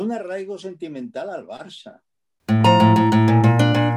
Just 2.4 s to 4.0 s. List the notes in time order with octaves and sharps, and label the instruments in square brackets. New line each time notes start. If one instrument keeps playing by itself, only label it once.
[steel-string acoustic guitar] A2
F3 A#5
A2
A2
A2
A#2
A#2
D4
A#2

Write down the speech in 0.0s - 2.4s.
un arraigo sentimental al Barça